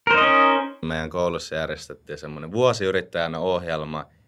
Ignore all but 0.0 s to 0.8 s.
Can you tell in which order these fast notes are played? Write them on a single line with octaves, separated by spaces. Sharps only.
A#4 C5 D#4 D#5 C#4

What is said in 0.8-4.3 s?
Meidän koulussa järjestettiin semmoinen vuosiyrittäjänä ohjelma,